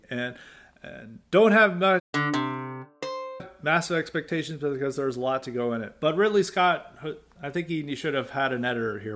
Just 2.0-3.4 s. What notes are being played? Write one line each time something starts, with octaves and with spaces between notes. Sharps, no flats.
D3
C3
C5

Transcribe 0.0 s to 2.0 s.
And and don't have